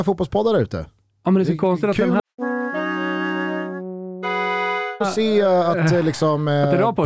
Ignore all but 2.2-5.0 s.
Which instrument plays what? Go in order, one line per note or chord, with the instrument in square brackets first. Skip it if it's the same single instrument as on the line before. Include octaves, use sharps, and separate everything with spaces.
[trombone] B3 [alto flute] C#4
[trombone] F#3 [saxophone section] D#4
[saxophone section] G#4 B4 F#5 [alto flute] B5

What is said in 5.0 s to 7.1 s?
att se att eh, liksom, att eh, sig.